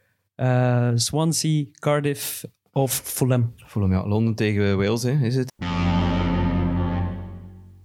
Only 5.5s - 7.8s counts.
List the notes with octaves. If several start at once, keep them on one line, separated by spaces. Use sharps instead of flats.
F#1 F2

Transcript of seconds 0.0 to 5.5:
eh, Swansea, Cardiff of Fulham. Fulham, ja. Londen tegen Wales, hè, is het.